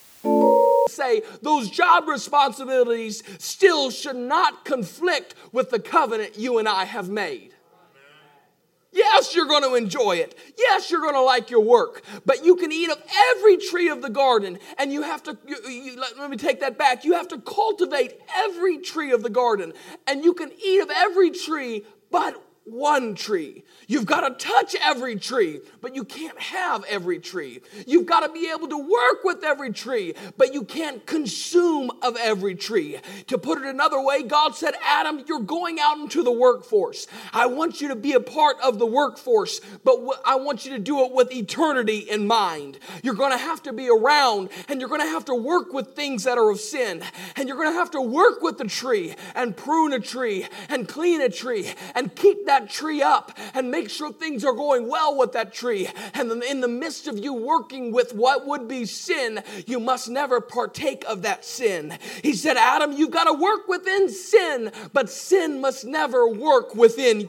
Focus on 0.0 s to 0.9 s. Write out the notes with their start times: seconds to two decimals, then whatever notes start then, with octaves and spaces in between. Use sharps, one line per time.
0.24 A3 C#4 F4 A4 D5 A5
0.41 A#4 B4 C#5 A#5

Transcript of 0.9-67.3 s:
say those job responsibilities still should not conflict with the covenant you and I have made. Yes, you're going to enjoy it. Yes, you're going to like your work. But you can eat of every tree of the garden, and you have to, you, you, let, let me take that back. You have to cultivate every tree of the garden, and you can eat of every tree but one tree. You've got to touch every tree, but you can't have every tree. You've got to be able to work with every tree, but you can't consume of every tree. To put it another way, God said, Adam, you're going out into the workforce. I want you to be a part of the workforce, but I want you to do it with eternity in mind. You're going to have to be around and you're going to have to work with things that are of sin. And you're going to have to work with the tree and prune a tree and clean a tree and keep that tree up and make make sure things are going well with that tree. And in the midst of you working with what would be sin, you must never partake of that sin. He said, Adam, you've got to work within sin, but sin must never work within